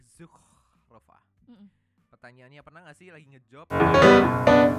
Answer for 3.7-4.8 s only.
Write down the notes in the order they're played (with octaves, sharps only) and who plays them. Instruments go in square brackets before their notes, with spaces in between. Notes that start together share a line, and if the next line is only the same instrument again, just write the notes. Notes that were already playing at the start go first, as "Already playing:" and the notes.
Already playing: [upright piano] F#1
E2
[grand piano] C#4
[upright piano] F#1 [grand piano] G3 B3
[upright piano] B2
[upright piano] F#1 [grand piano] B3 D4